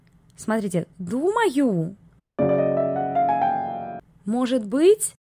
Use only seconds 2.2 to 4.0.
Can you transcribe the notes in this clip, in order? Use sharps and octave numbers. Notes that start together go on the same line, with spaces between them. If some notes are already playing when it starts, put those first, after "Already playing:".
C#3 F#3 D5
D5
D#5
E5
F#5
F5
G#5
G5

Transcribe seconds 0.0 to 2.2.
Смотрите, думаю,